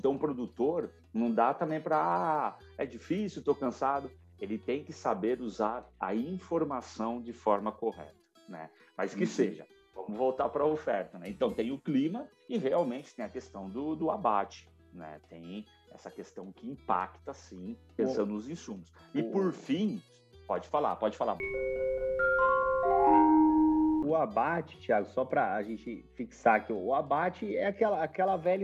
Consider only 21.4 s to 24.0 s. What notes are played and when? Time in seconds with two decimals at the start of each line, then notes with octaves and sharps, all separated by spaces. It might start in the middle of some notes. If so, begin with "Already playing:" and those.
Already playing: G4 C#7
21.54 C5
21.76 C5
21.98 C5
22.19 C5 F6
22.39 C5 C6
22.48 C#6
22.63 C5
22.83 G4 F5
22.91 G5
22.99 G#5
23.07 D#4 A#5
23.28 D#4
23.50 D#4
23.72 D#4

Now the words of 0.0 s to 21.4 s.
Então, o produtor não dá também para. Ah, é difícil, estou cansado. Ele tem que saber usar a informação de forma correta, né? Mas que uhum. seja. Vamos voltar para a oferta, né? Então, tem o clima e realmente tem a questão do, do abate, né? Tem essa questão que impacta, sim, pensando nos insumos. E, por fim, Pode falar, pode falar.